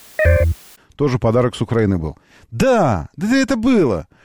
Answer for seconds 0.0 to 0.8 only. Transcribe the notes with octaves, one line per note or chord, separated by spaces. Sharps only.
D#5
E2 C5 D5
E2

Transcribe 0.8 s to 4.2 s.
тоже подарок с Украины был. Да, да это было.